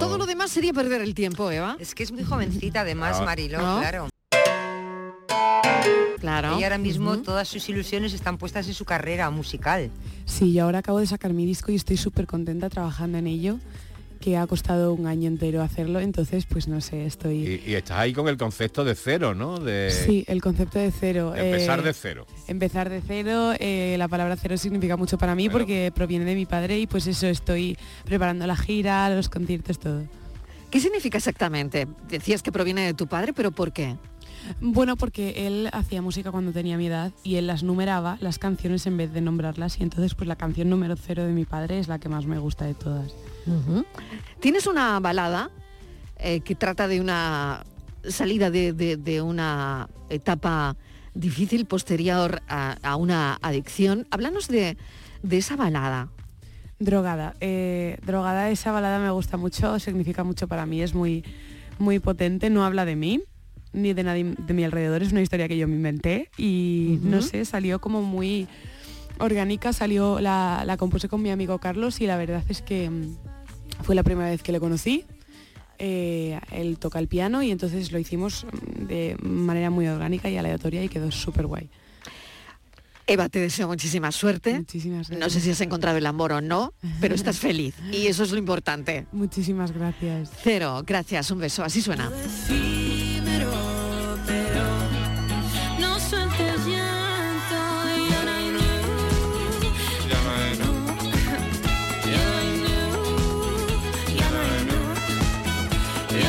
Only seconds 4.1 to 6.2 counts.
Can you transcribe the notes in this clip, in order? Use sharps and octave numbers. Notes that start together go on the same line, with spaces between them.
D4 C5 E5
F#3
A3 B4
A2 D3 A#3 C4
G#3 A#3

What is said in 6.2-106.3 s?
claro. Y ahora mismo todas sus ilusiones están puestas en su carrera musical. Sí, yo ahora acabo de sacar mi disco y estoy súper contenta trabajando en ello, que ha costado un año entero hacerlo, entonces pues no sé, estoy... Y, y estás ahí con el concepto de cero, ¿no? De, Sí, el concepto de cero. de empezar eh, de cero. Empezar de cero, eh, la palabra cero significa mucho para mí porque proviene de mi padre y pues eso, estoy preparando la gira, los conciertos, todo. ¿Qué significa exactamente? Decías que proviene de tu padre, pero ¿por qué? Bueno, porque él hacía música cuando tenía mi edad y él las numeraba, las canciones en vez de nombrarlas y entonces pues la canción número cero de mi padre es la que más me gusta de todas. Tienes una balada eh, que trata de una salida de, de- de una etapa difícil posterior a, a una adicción. Háblanos de, de esa balada. Drogada. eh, drogada, esa balada me gusta mucho, significa mucho para mí, es muy, muy potente, no habla de mí, ni de nadie de mi alrededor, es una historia que yo me inventé y no sé, salió como muy orgánica, salió, la, la compuse con mi amigo Carlos y la verdad es que mm, fue la primera vez que le conocí. eh, él toca el piano y entonces lo hicimos mm, de manera muy orgánica y aleatoria y quedó súper guay. Eva, te deseo muchísima suerte. Muchísimas No sé si has encontrado el amor o no, pero estás feliz y eso es lo importante. Muchísimas gracias. Cero, gracias, un beso, así suena.